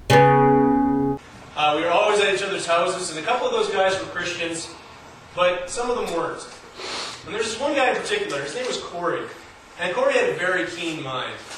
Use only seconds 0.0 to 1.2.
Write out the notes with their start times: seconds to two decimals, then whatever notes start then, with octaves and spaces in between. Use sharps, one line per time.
0.10 C#3 B3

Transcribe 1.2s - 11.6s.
Uh, we were always at each other's houses, and a couple of those guys were Christians, but some of them weren't. And there's this one guy in particular, his name was Corey. And Corey had a very keen mind.